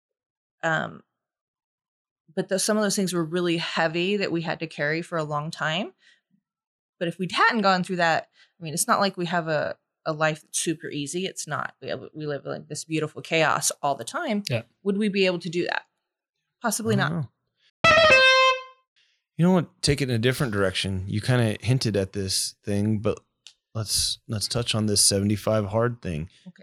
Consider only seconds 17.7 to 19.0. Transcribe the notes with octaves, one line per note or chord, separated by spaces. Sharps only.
E5
D#5
E5
D#5
C5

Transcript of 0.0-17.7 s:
um but those, some of those things were really heavy that we had to carry for a long time but if we hadn't gone through that i mean it's not like we have a, a life that's super easy it's not we, have, we live like this beautiful chaos all the time Yeah. would we be able to do that possibly not know.